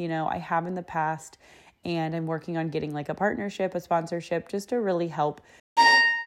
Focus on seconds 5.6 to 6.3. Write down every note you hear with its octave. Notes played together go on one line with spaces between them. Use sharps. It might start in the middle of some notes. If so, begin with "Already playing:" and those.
A#5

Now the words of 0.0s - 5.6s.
You know, I have in the past and I'm working on getting like a partnership, a sponsorship just to really help